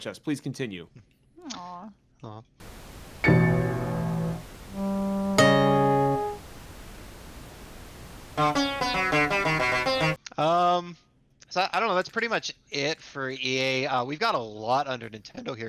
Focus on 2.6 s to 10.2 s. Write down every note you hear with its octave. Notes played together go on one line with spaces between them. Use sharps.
A1 B2 A6 C#7
G3
C#3 G#4 D#5
D3
C#4
B3
F#3
D3
G3
D#3
B2
B2
C4
D#3